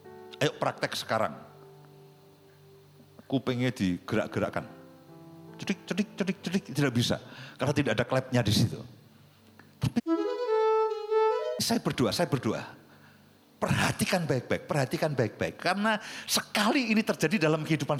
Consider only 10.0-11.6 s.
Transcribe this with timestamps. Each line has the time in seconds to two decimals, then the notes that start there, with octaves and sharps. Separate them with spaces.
10.06 E4
10.16 G#4
10.26 B4
10.37 B4
10.46 A4
10.89 G#4
11.09 A4
11.30 B4
11.40 D#5